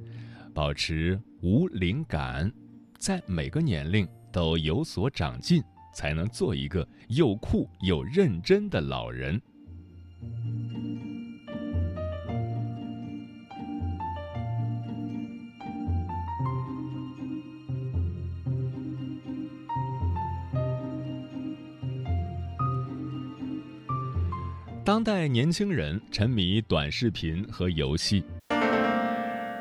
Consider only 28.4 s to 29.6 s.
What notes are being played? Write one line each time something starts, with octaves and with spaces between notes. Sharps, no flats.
A#3 D4
A3 C4
A3 C4
A#3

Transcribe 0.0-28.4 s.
保持无灵感。在每个年龄都有所长进，才能做一个又酷又认真的老人。当代年轻人沉迷短视频和游戏，